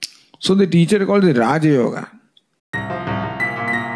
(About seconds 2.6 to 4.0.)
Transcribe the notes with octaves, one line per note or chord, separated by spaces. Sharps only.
C2 A#6
F3
C2
C2
A#2 B6
A#2
B6
A#2 A#6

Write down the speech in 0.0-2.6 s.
So the teacher called it Raja Yoga.